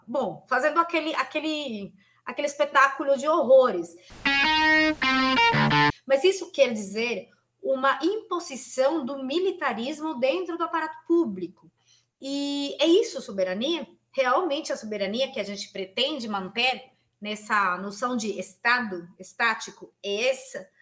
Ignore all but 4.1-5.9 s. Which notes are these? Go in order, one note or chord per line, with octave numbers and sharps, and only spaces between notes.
C#4
D#4
C4
A#4
D2
D3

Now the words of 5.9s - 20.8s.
Mas isso quer dizer uma imposição do militarismo dentro do aparato público. E é isso soberania? realmente a soberania que a gente pretende manter nessa noção de Estado estático é essa,